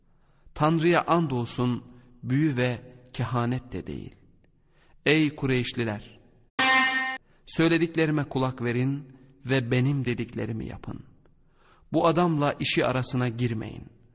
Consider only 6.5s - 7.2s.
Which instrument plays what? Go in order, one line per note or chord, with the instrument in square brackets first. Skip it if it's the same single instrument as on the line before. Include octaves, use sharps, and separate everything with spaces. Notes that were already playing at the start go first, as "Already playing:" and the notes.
[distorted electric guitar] C4